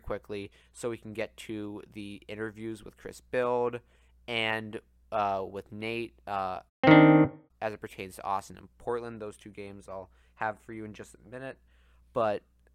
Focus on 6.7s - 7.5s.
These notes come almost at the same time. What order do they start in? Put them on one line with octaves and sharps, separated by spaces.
C4 D#3 D4